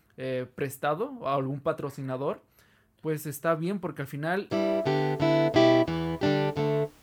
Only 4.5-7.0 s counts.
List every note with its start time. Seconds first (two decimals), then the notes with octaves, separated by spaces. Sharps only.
4.51 G2 G3 E4
4.86 D3 B3 G4
5.20 D3 B3 E4
5.54 B2 G3 E4 G4
5.87 E2 E3 B3
6.21 D3 G3 D4 G4
6.56 D2 D3 A3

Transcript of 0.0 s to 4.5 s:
eh, prestado a algún patrocinador, pues está bien porque al final...